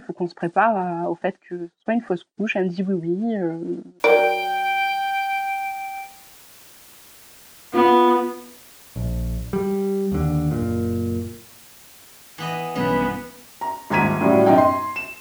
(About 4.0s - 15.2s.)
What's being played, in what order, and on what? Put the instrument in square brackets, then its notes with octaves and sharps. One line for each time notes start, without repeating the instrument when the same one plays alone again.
[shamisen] F#3 A#4 D5 [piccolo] G5 [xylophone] D7
[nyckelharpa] B3 [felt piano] F4
[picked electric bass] A#1
G3
D#2 D3
F#1 A#2
[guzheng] E3 B3 D#5
[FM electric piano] B1 G2 C#4 [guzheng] E3 [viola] B3
[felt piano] A#5
D#1 G#2 A#5 G#6 B6 D#7
A2 C#3 F#3 G3
F#2 B2 D#4 G5
C6
E7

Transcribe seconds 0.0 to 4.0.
faut qu'on se prépare à- au fait que ce soit une fausse couche. Elle me dit oui oui, euh,